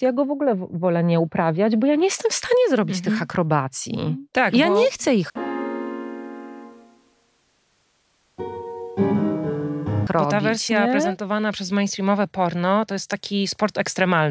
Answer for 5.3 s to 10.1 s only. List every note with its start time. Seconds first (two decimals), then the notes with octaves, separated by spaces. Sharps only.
5.35 A#3 C4 C#4 F4 G#4
8.38 F#4 A#4
8.97 C#3 F3 G3 G#3 G4
9.15 E3 D#4
9.43 D3 E3
9.86 G#2 C3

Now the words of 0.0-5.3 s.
to ja go w ogóle wolę nie uprawiać, bo ja nie jestem w stanie zrobić Mhm. tych akrobacji. Tak, Ja bo, nie chcę ich